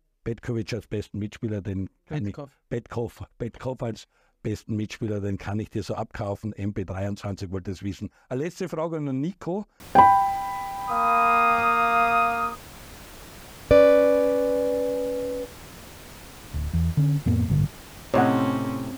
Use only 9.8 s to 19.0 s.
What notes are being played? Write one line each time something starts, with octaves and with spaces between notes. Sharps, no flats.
G5 B5
A#3 F5 D#6
C#4 B4 D5
D1
E2
D3 C#4
F2 A2 A#3 B3
A1 G2 D3
A2 C3 C4 C#4 C#5 D#5 F#5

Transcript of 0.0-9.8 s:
Petkovic als besten Mitspieler, den Petkov. Petkov, Petkov als besten Mitspieler, den kann ich dir so abkaufen. MP23 wollte es wissen. Eine letzte Frage an Nico.